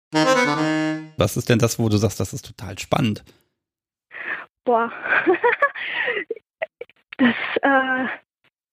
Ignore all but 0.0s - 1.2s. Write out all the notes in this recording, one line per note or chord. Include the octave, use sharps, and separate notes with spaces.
D#3
C4
B3
D3
D#3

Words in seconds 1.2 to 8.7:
Was ist denn das, wo du sagst, das ist total spannend? Boah. das, äh,